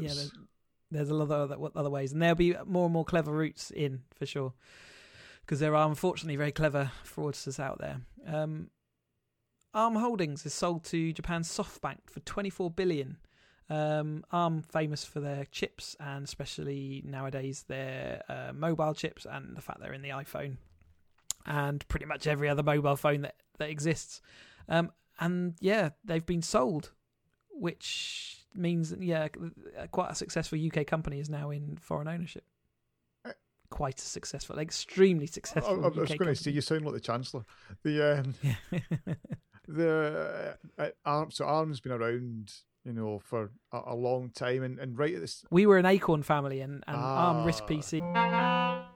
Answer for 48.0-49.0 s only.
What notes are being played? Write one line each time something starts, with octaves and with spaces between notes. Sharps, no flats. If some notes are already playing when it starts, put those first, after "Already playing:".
Already playing: F3
A#3
A#3
B3